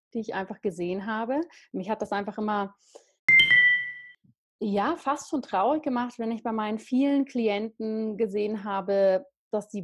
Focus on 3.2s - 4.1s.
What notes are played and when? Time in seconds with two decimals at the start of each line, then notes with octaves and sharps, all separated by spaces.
3.29 C7
3.40 G7
3.51 B6